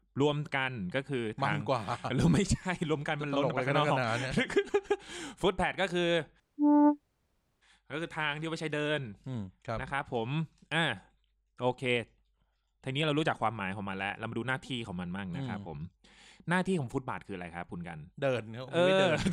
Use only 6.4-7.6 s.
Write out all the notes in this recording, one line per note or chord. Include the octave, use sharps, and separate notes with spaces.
D4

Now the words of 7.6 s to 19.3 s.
ก็คือทางที่ไว้ใช้เดินอืมครับนะครับผมอะโอเคทีนี้เรารู้จักความหมายของมันแล้ว เรามาดูหน้าที่ของมันมั่งนะครับผมหน้าที่ของฟุตบาทคืออะไรครับคุณกัน เดินเขาเอไม่อเดิน